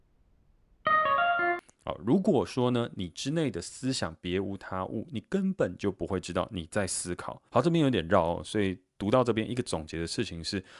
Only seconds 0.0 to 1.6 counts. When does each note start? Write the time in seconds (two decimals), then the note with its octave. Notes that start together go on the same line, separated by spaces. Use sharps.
0.87 D#5
1.05 C#5
1.18 F5
1.39 F4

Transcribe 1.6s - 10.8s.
啊、如果说呢，你之内的思想别无他物，你根本就不会知道你在思考。好，这边有点绕哦，所以读到这边一个总结的事情是：